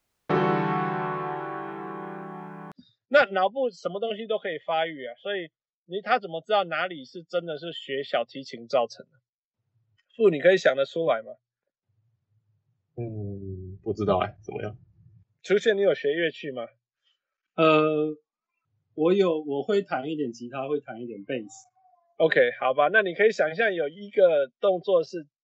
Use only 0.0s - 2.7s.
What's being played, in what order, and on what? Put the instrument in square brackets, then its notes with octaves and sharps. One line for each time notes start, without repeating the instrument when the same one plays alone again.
[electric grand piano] D3 E3 G3 F4 F#4 A4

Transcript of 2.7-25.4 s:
那脑部什么东西都可以发育啊，所以你他怎么知道哪里是真的是学小提琴造成的？父，你可以想得出来吗？嗯，不知道哎，怎么样？出现，你有学乐器吗？呃，我有，我会弹一点吉他，会弹一点贝斯。OK，好吧，那你可以想象有一个动作是